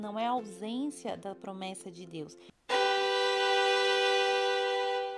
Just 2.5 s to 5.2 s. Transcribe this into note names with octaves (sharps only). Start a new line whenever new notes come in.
G4 B4